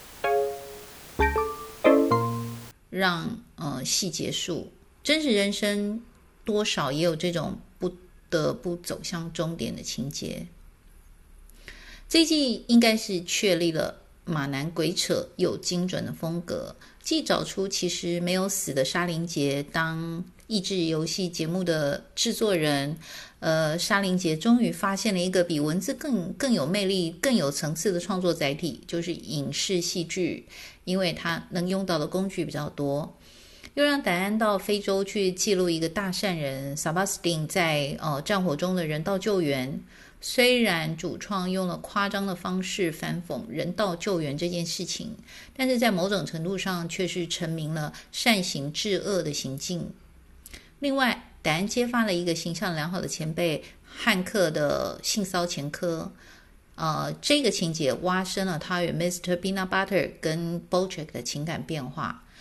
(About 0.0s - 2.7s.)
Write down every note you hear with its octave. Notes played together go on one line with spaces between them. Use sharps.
G#4 C#5 F5
C#2 G#4 A5 G6 A#6 D7
A4 D6
C#4 E4 A4 C5 D5 D#5
A#2 A#3 C6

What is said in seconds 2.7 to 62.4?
让呃戏结束。真实人生多少也有这种不得不走向终点的情节。这一季应该是确立了马南鬼扯又精准的风格，既找出其实没有死的沙林杰当益智游戏节目的制作人，呃，沙林杰终于发现了一个比文字更更有魅力、更有层次的创作载体，就是影视戏剧，因为他能用到的工具比较多。又让戴安到非洲去记录一个大善人萨巴斯汀在呃战火中的人道救援。虽然主创用了夸张的方式反讽人道救援这件事情，但是在某种程度上却是陈明了善行治恶的行径。另外，戴安揭发了一个形象良好的前辈汉克的性骚前科。呃，这个情节挖深了他与 Mr. Peanut Butter 跟 Bojack 的情感变化。